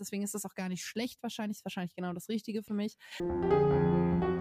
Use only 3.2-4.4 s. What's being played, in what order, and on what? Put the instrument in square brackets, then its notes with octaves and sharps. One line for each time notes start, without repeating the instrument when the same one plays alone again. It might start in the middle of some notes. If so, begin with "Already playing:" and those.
Already playing: [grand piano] F3
F2
G4
D3 G#4
F2
F3
F2
F#4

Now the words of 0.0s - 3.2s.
Deswegen ist das auch gar nicht schlecht wahrscheinlich, ist wahrscheinlich genau das Richtige für mich.